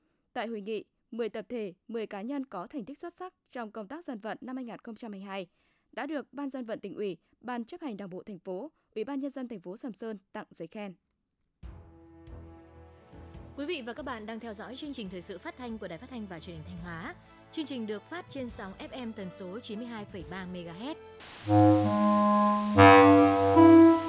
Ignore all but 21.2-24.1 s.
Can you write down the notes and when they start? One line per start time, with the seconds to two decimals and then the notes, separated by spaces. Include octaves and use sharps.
21.44 G#2
21.84 G#3
22.77 G2
23.12 G2
23.56 E4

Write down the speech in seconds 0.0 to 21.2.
Tại hội nghị, 10 tập thể, 10 cá nhân có thành tích xuất sắc trong công tác dân vận năm 2022 đã được Ban dân vận tỉnh ủy, Ban chấp hành Đảng bộ thành phố, Ủy ban nhân dân thành phố Sầm Sơn tặng giấy khen. Quý vị và các bạn đang theo dõi chương trình thời sự phát thanh của Đài Phát thanh và Truyền hình Thanh Hóa. Chương trình được phát trên sóng FM tần số 92,3 MHz.